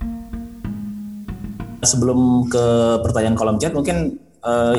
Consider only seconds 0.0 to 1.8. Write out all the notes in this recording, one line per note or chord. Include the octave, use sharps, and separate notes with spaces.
A#3
A#3
G#3
F#3
G#3
A#3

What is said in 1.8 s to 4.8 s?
sebelum ke pertanyaan kolom chat, mungkin uh,